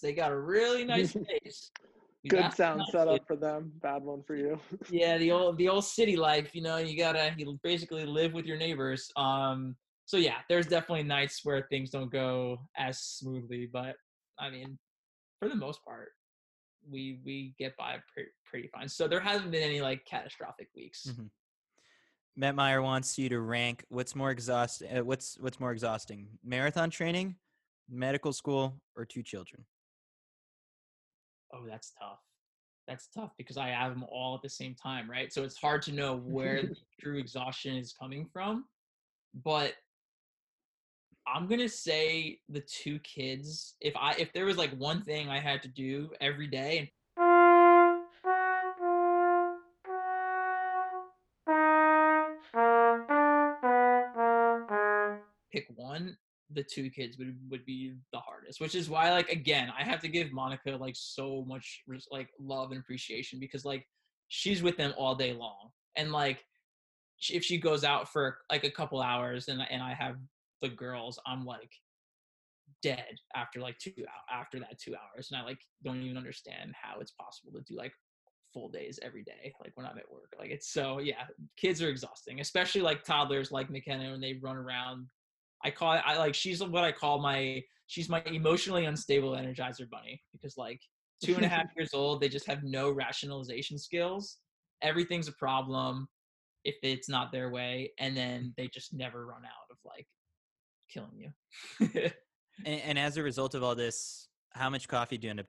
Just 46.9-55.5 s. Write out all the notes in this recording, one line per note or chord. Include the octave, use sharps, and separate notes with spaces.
F4
F#4
F4
F#4
D#4
A#3
D4
B3
A#3
G#3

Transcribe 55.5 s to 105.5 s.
pick one, the two kids would would be the hardest. Which is why like again I have to give Monica like so much like love and appreciation because like she's with them all day long and like if she goes out for like a couple hours and and I have the girls, I'm like dead after like two after that two hours, and I like don't even understand how it's possible to do like full days every day, like when I'm at work. Like it's so yeah, kids are exhausting, especially like toddlers like McKenna when they run around. I call it I like she's what I call my she's my emotionally unstable energizer bunny because like two and a half years old, they just have no rationalization skills everything's a problem if it's not their way and then they just never run out of like killing you and, and, as a result of all this how much coffee do you end up